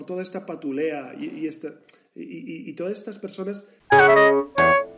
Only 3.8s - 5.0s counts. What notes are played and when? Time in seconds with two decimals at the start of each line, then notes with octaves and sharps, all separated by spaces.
3.91 C#3 G#5
4.00 F#5
4.08 E5
4.16 D#5
4.58 E2 C#5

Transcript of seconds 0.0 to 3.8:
toda esta patulea y, y, todas estas personas